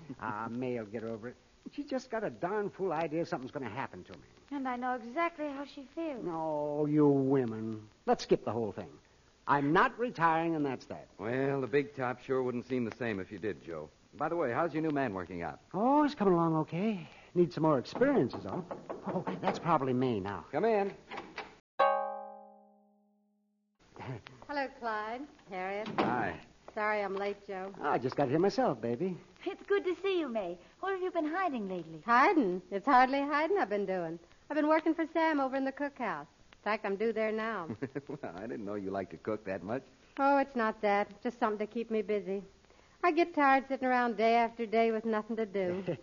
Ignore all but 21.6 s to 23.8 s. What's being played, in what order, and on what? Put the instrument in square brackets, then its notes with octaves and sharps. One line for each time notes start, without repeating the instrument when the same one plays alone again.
[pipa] G#3 C#5 G5